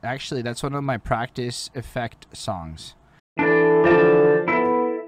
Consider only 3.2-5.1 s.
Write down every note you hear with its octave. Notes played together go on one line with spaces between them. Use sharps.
E3 D4 A4 D5
D3 F3 F4 G4 D5 A5
B3 E4 A4 E5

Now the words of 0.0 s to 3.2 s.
Actually, that's one of my practice effect songs.